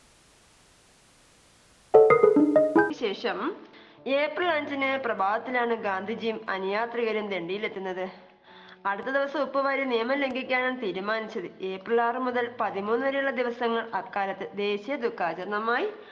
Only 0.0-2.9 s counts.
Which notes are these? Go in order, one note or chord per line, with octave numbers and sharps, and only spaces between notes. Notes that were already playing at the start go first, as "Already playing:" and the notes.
A4 C#5 D#5 F#5
A#4 B4 D#6 C7
G#4 A4 B4
D4 D#4
D#5
E4 G#4 G#5 G6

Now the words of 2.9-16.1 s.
ശേഷം ഏപ്രിൽ അഞ്ചിന് പ്രഭാതത്തിലാണ് ഗാന്ധിജിയും അനുയാത്രികരും ദണ്ഡിയിലെത്തുന്നത്. അടുത്ത ദിവസം ഉപ്പുവാരി നിയമം ലംഘിക്കാനാണ് തീരുമാനിച്ചത്. ഏപ്രിൽ ആറ് മുതൽ പതിമൂന്ന് വരെയുള്ള ദിവസങ്ങൾ അക്കാലത്ത് ദേശീയ ദുഃഖാചരണമായി